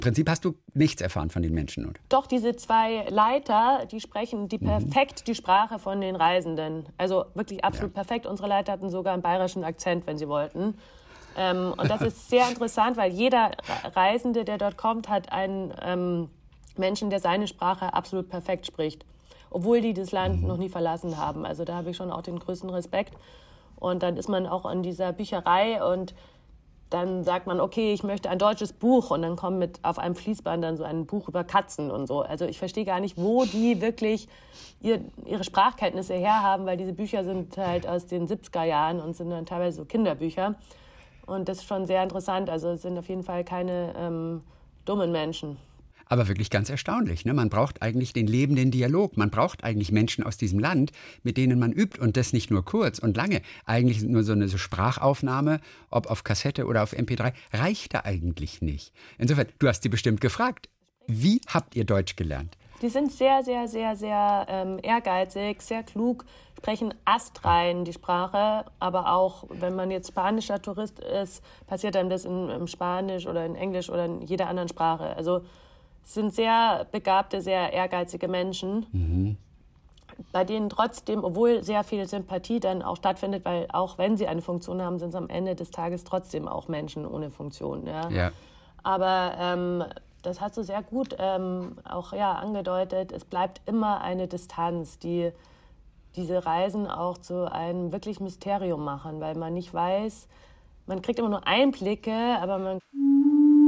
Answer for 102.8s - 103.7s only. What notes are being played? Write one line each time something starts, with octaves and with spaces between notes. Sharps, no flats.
C#4
D4